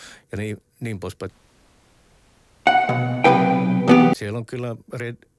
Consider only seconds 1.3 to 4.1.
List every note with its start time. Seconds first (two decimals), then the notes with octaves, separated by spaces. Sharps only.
2.67 F#5
2.89 B2
3.24 B1 E2 C3 B4 G5
3.88 E2 B3 G4